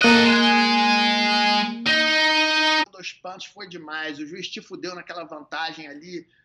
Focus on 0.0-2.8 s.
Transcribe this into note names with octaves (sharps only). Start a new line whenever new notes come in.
A#3 A4 D#5 F#6
G#3
D#4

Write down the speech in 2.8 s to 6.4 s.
dois pontos foi demais, o juiz te fudeu naquela vantagem ali,